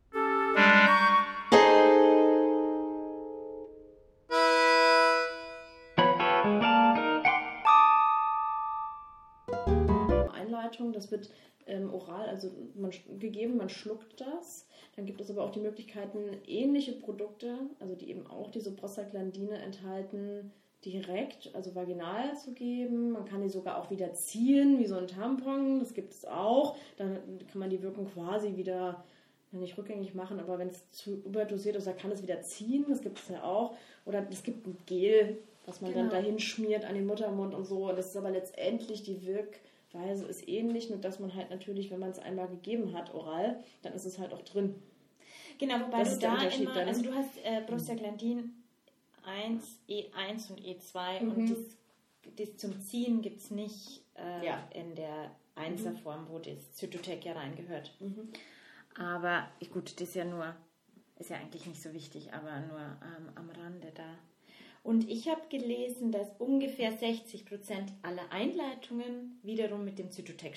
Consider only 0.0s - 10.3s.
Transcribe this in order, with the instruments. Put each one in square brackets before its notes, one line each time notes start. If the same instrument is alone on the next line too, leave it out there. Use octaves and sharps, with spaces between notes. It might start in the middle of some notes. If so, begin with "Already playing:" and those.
[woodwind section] C#4 G4 A4
[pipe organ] G3 G#3 D4
[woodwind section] A#5 C#6 [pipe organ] G6
[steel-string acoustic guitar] D#4 G#4 A4 C5 D#5
[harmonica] E4 B4
[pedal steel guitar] F3 B3 C#5 B5
F4 G4 A4 B4 C#5
G#3
A#3 D5 F5 A5
D#4 A#4
F#5 G5 C6 D6
[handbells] A5 D6 D#6
[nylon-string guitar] B4 F5
[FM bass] D#2 [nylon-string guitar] A#2 G4 G#4
[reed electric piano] F2 A3 B5 [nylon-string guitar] F#3 G#3
[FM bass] C2 [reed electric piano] D4 B4 D5 [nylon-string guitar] F4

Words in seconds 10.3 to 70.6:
Einleitung. Das wird ähm, oral, also man, gegeben, man schluckt das. Dann gibt es aber auch die Möglichkeiten, ähnliche Produkte, also die eben auch diese Prostaglandine enthalten, direkt, also vaginal zu geben. Man kann die sogar auch wieder ziehen, wie so ein Tampon. Das gibt es auch. Dann kann man die Wirkung quasi wieder nicht rückgängig machen, aber wenn es zu überdosiert ist, dann kann es wieder ziehen. Das gibt es ja auch. Oder es gibt ein Gel, was man dann Genau. dahin schmiert an den Muttermund und so. Das ist aber letztendlich die Wirkweise ist ähnlich, nur dass man halt natürlich, wenn man es einmal gegeben hat, oral, dann ist es halt auch drin. Genau, wobei Das du da immer, dann. also du hast äh, Prostaglandin 1, E1 und E2 und Mhm. das, das zum Ziehen gibt es nicht äh, Ja. in der 1er Form, wo das Zytotec ja reingehört. Mhm. Aber gut, das ist ja nur, ist ja eigentlich nicht so wichtig, aber nur ähm, am Rande da. Und ich habe gelesen, dass ungefähr 60 Prozent aller Einleitungen wiederum mit dem Zytotec